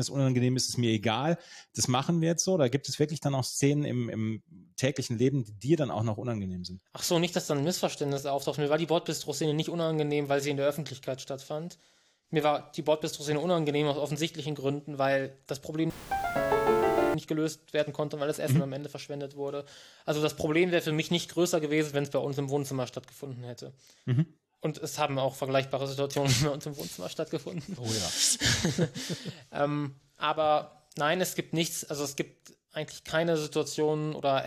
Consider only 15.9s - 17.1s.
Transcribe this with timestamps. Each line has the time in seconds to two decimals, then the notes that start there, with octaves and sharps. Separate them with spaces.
16.11 G5
16.24 F5
16.36 C#3 C#5 E5
16.51 A4 C#5
16.67 A3 F4 A4
16.82 E4 G4
16.98 D4 F4